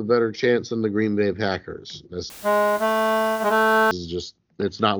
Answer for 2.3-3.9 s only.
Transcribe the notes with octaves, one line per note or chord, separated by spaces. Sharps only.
G#3
A3
G#3
A3